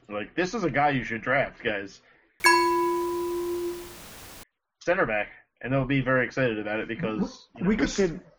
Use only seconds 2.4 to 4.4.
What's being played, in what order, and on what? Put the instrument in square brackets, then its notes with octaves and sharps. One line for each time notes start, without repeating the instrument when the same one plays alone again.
[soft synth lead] F4 [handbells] B5 G#6 C#7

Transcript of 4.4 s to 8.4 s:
Center back and they'll be very excited about it because you know, we could